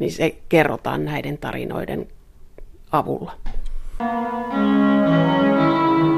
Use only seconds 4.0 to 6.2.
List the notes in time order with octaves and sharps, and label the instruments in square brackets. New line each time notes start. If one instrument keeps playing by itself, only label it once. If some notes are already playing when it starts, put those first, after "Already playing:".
Already playing: [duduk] A#3 [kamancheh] B3
[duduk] G#3 [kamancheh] C#4
[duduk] E3 [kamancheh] C#4
[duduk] F#3
G#3
[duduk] D#3 [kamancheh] E4
[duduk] C#3
D#3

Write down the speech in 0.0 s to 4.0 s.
niin se kerrotaan näiden tarinoiden avulla.